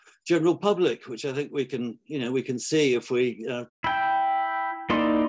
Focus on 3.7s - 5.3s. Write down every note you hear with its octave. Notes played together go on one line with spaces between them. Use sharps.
E4 G5
A#3 D#4 E4 D5 C6